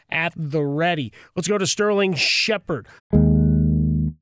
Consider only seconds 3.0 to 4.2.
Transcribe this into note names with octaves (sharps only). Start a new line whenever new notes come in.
D#2 G#3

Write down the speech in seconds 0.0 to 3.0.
at the ready. Let's go to Sterling Shepard.